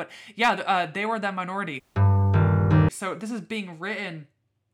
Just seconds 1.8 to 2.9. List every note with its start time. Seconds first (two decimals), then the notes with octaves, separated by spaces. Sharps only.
1.96 G2
2.34 D#1
2.70 D#2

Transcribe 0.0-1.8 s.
But yeah, uh, they were that minority.